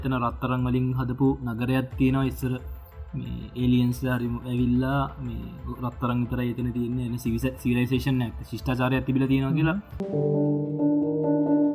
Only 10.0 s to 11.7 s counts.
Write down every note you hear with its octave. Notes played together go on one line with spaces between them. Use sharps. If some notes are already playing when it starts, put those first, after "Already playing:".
Already playing: G3
D3
D4
D#3
D4
D#3
D4
D4